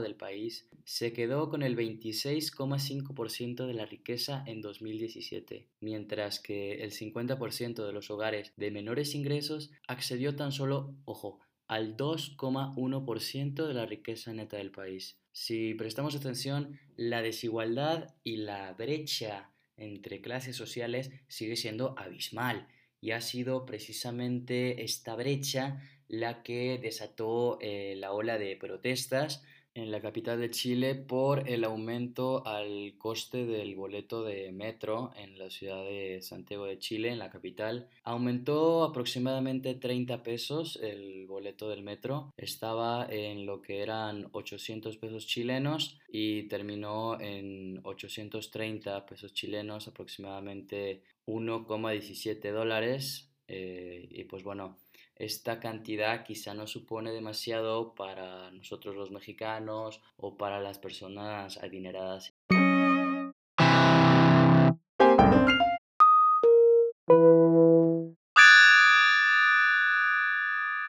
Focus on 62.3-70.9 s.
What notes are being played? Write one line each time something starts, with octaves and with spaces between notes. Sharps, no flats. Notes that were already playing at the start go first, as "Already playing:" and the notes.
F#3 C#4 D#5 C#7
C3 E3
A#3 C4 G4 C5 G#5
F#1 C2 A2 G5
C4 D4
F6 C7 F7
F5
D#6
A#4
E3 B4
D6 D#6 F#6 G#6 A6 D7